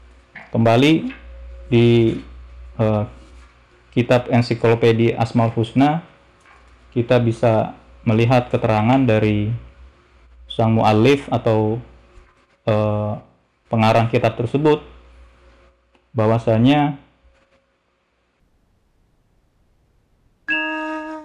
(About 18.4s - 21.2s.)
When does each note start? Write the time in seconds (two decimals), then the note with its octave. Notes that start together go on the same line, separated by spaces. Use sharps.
20.48 D#4 G#6 E7 F7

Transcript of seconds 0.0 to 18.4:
Kembali di uh, kitab ensiklopedia Asmaul Husna kita bisa melihat keterangan dari sang muallif atau uh, pengarang kitab tersebut bahwasanya